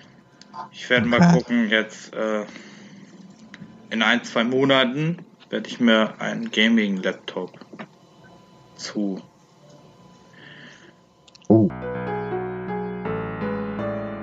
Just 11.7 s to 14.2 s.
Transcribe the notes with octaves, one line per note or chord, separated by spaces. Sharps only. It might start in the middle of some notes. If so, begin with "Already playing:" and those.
Already playing: B1
B4
B1
G#4
F#3 F#4
F#3 G#4
A1 A4
G#3 B4
A2 D5